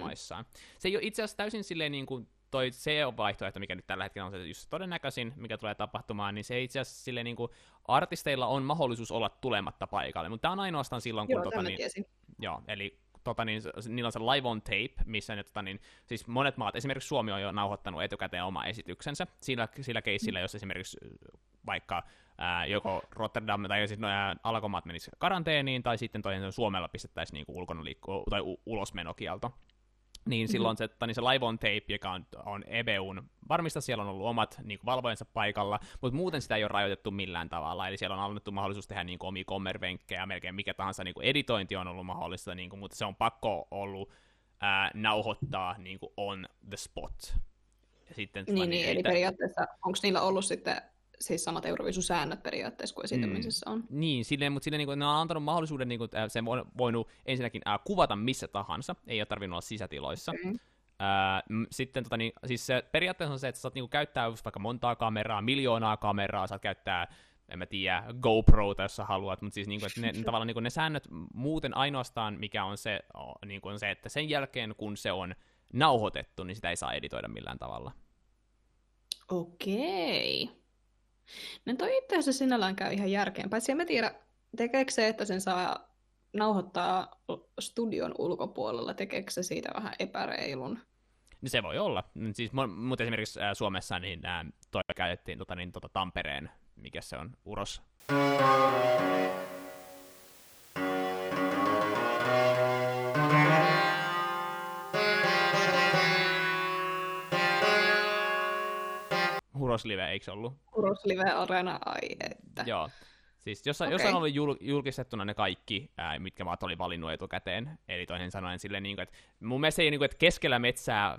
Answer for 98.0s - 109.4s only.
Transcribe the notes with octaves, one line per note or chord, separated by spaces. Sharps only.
C#3
C3
B2
F#2
F#2
G2
F#2
G2
G#2
G#2
A#2
A#2
B2
B2
D3
D3 E3
D#3 F3
F3 G3
F#3 G#3
F3 G3
F3 G3
F#3
F3 G3
E3 F#3
F3 G3
F#3 G#3
F3 G3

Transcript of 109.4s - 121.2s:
Uros Live, eikö se ollut? Uros Live Arena, ai että. Joo, Siis jossain, okay. jossain oli jul, julkistettuna ne kaikki, ää, mitkä maat oli valinnut etukäteen. Eli toisin sanoen silleen, niin kuin, että mun mielestä ei, niin kuin, että keskellä metsää